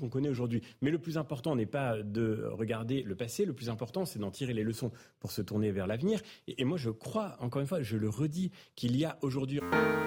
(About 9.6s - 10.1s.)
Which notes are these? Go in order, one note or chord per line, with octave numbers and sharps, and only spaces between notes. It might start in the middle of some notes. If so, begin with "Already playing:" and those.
Already playing: F2
D#3 A3 A#4